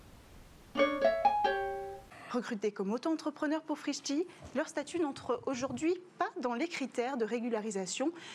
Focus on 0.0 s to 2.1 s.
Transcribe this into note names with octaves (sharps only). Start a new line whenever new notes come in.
C#4 D4 C#5
C#5 E5
G#5
G4 C#5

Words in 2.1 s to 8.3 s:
Recrutés comme auto-entrepreneurs pour Frischti, leur statut n'entre aujourd'hui pas dans les critères de régularisation